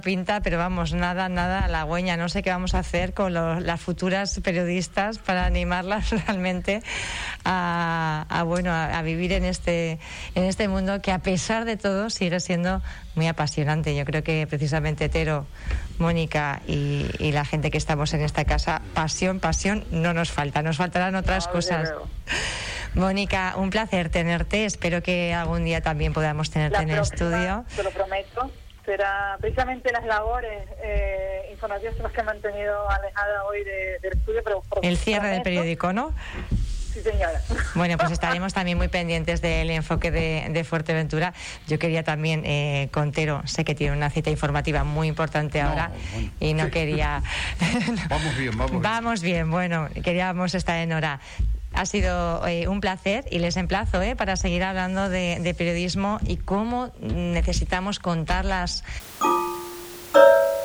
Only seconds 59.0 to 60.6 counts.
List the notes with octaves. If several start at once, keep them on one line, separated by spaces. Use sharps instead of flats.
F4 A5 D6 D#6
B4 C#5 D5 E5 A#5 E6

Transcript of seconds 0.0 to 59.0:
pinta, pero vamos, nada, nada a la hueña. No sé qué vamos a hacer con las futuras periodistas para animarlas realmente a, bueno, a, vivir en este, en este mundo que a pesar de todo sigue siendo muy apasionante. Yo creo que precisamente Tero, Mónica y, la gente que estamos en esta casa, pasión, pasión no nos falta, nos faltarán otras cosas. Mónica, un placer tenerte. Espero que algún día también podamos tenerte en el estudio. Te lo prometo. Será precisamente las labores eh, informativas que han mantenido alejada hoy del estudio. Pero el cierre del periódico, ¿no? Sí, señora. Bueno, pues estaremos también muy pendientes del enfoque de, Fuerteventura. Yo quería también, eh, Contero, sé que tiene una cita informativa muy importante ahora y no quería... vamos bien, vamos bien. Vamos bien, bueno, queríamos estar en hora. Ha sido eh, un placer y les emplazo eh, para seguir hablando de, periodismo y cómo necesitamos contar las,